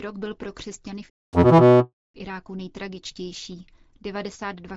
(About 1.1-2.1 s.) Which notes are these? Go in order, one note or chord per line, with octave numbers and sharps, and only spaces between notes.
F2
B2
E3
B2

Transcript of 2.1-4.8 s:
Iráku nejtragičtější. 92